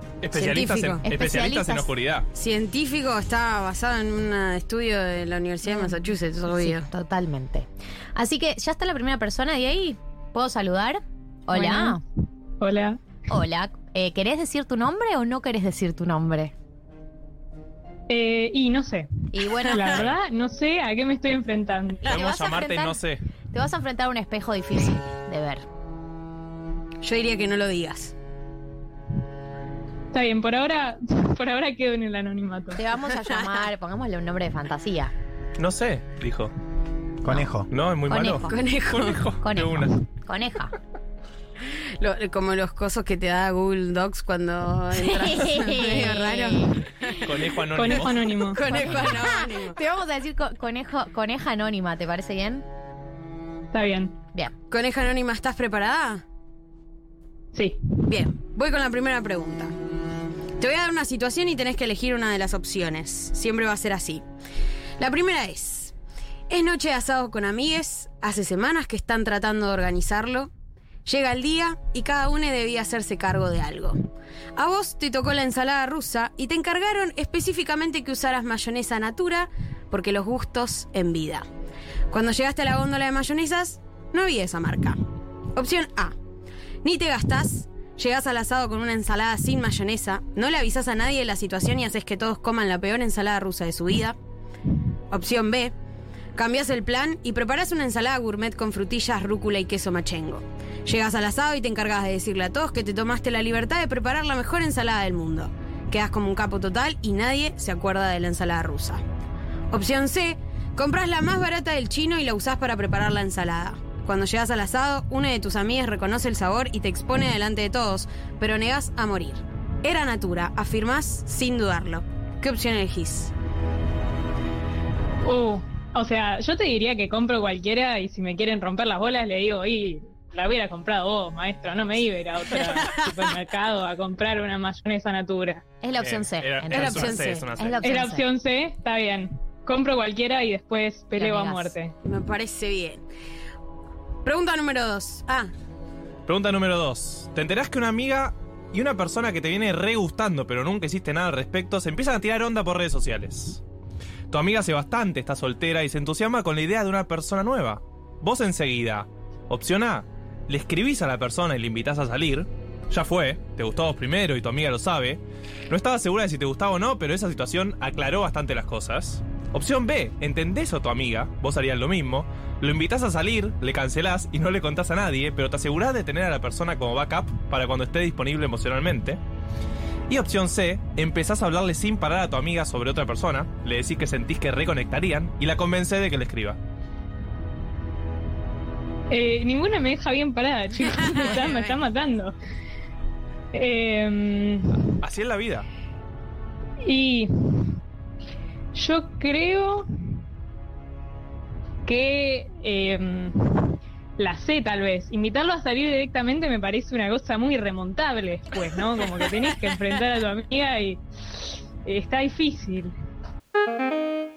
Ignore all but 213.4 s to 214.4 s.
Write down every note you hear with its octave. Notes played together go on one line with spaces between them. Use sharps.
G#4
A#3
C4
D#4